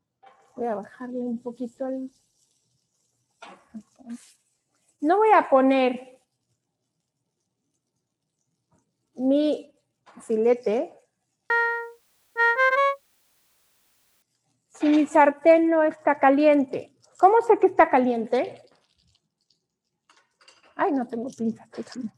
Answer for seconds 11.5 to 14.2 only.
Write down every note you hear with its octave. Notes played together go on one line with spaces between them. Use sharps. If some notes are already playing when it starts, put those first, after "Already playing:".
Already playing: A#4
A#4
C5
C5
C#5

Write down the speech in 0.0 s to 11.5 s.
Voy a bajarle un poquito el... No voy a poner mi filete